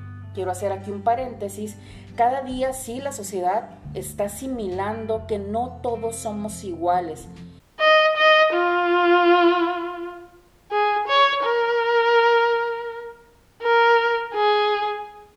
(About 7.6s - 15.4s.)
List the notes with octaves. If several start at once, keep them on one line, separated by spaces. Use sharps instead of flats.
D#5
D#5
F4
G#4
C#5
A#4
A#4
G#4